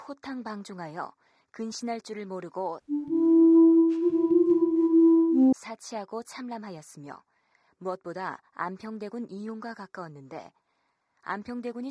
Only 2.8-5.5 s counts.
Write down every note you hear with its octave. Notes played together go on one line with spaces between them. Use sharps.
D4
E4
F4
E4
F4
F4
E4
E4
E4
C4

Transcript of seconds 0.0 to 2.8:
호탕방중하여 근신할 줄을 모르고